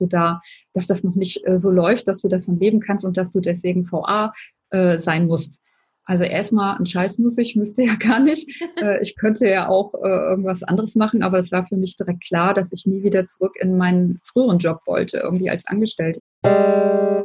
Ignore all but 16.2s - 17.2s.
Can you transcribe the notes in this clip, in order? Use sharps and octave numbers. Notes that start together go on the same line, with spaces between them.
G3 G#3